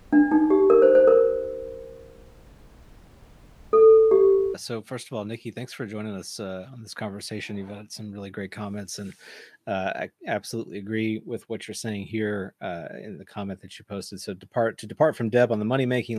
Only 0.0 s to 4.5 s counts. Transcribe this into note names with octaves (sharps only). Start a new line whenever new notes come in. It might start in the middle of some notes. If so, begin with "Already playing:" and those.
D4
D#4
G4
A#4
C5
C5
A#4
A4
G4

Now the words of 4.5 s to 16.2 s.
So first of all, Nikki, thanks for joining us uh, on this conversation. You've had some really great comments, and uh, I absolutely agree with what you're saying here uh, in the comment that you posted. So depart to depart from Deb on the money making.